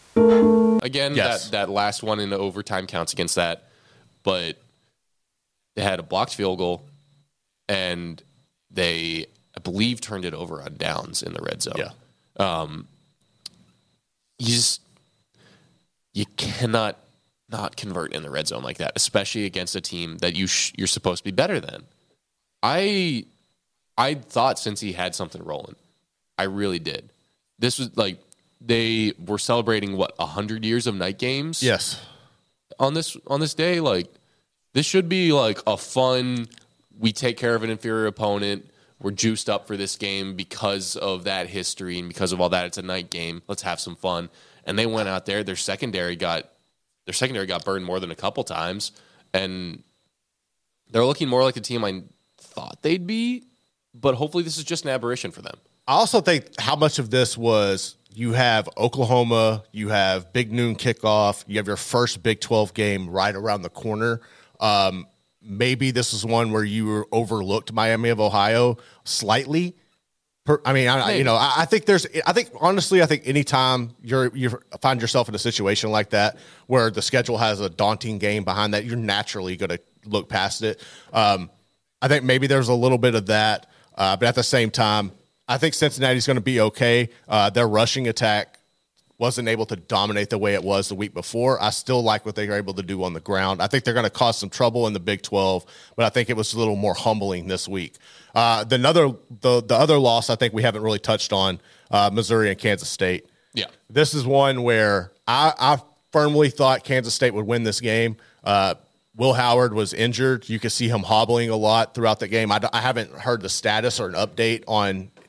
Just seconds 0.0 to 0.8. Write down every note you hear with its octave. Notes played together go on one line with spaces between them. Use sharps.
A3 A#4
A3